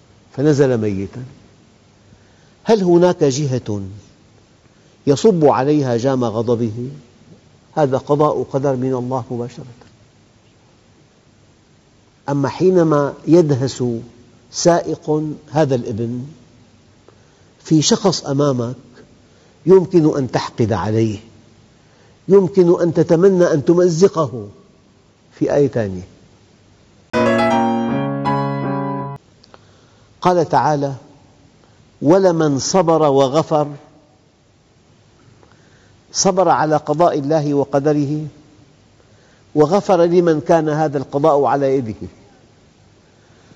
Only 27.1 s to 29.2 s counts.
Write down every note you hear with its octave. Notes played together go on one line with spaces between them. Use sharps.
A#2 A#3 C#4 B4 D#5
C#5 E5
E5 G#5
A#2 A#3 C#4 G5 A#5
C#3 G#3 C#4
C#3 G#3 C#4 G#5 B5
C#3 G3 C#4
C#3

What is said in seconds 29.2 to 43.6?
قال تعالى ولمن صبر وغفر صبر على قضاء الله وقدره وغفر لمن كان هذا القضاء على يده.